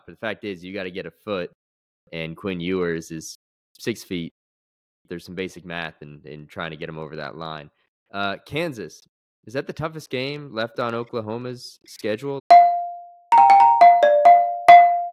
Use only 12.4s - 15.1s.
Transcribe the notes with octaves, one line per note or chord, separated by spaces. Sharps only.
F5
A#5
G5
G5
A#5
F5
D5
F5
F5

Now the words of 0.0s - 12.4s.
But the fact is, you got to get a foot, and Quinn Ewers is six feet. There's some basic math in, in trying to get them over that line. Uh, Kansas, is that the toughest game left on Oklahoma's schedule?